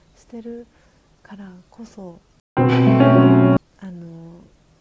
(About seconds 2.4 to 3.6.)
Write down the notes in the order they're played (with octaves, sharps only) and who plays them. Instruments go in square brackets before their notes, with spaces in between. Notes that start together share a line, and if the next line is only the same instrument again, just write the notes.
[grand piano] B2 [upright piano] C4
[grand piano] A3
[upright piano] C#4
[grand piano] F#3